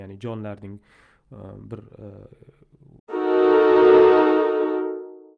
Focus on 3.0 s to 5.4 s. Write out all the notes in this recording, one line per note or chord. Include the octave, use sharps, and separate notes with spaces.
D#4 F#4 A4 A#4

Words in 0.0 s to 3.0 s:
Ya'ni jonlarning bir